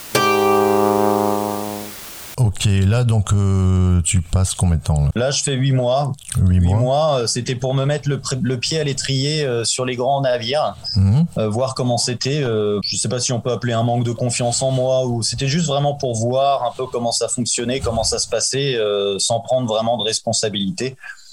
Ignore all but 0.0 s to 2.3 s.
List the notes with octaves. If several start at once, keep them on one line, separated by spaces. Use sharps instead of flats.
G#2 G4